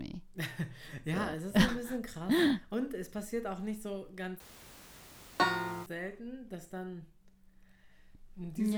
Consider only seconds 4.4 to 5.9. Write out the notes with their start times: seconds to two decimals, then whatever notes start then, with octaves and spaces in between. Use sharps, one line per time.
5.40 A2 F3 F#4 A#5